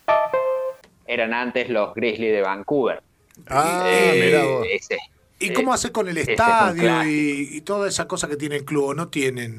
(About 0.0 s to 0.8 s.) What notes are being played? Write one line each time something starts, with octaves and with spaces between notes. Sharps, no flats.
D#5 E5 A5 D6
C5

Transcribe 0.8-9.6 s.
eran antes los Grizzlies de Vancouver. ah, Eh, vos. ese- ¿Y cómo hace con el es estadio y, y toda esa cosa que tiene el club? ¿O no tienen?